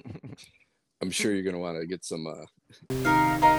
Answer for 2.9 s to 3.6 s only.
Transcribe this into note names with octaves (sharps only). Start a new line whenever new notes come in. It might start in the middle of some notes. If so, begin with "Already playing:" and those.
Already playing: C3
D#3 D#4 A#4 F5
D#4 A#4 F5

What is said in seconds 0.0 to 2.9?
I'm sure you're gonna want to get some uh,